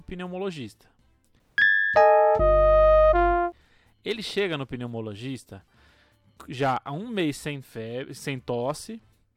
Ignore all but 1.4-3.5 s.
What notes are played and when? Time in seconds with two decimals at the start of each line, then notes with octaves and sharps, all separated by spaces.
1.58 G#6 A6
1.96 A4 D#5 G#5
2.39 G1 D#5
3.13 F4